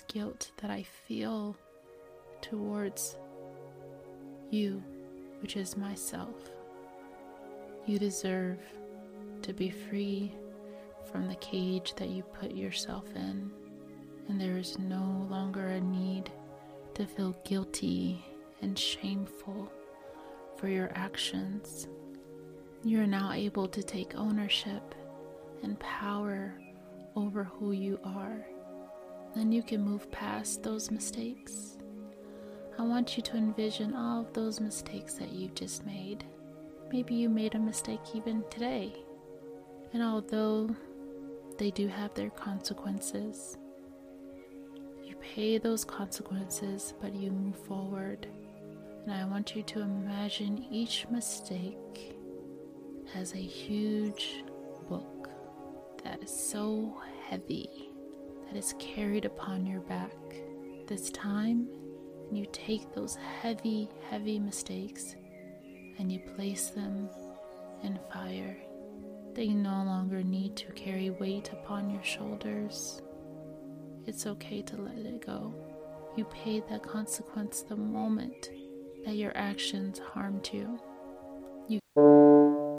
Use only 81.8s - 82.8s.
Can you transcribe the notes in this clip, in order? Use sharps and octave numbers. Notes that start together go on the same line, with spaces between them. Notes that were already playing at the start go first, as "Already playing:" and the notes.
D3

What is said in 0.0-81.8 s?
guilt that I feel towards you, which is myself. You deserve to be free from the cage that you put yourself in, and there is no longer a need to feel guilty and shameful for your actions. You are now able to take ownership and power over who you are. Then you can move past those mistakes. I want you to envision all of those mistakes that you've just made. Maybe you made a mistake even today. And although they do have their consequences, you pay those consequences, but you move forward. And I want you to imagine each mistake as a huge book that is so heavy that is carried upon your back. This time, you take those heavy, heavy mistakes and you place them in fire. They no longer need to carry weight upon your shoulders. It's okay to let it go. You paid that consequence the moment that your actions harmed you. You